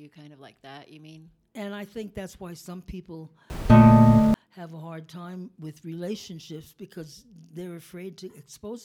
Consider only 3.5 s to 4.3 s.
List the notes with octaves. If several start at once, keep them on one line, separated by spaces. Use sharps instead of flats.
A#2 D3 A3 D#5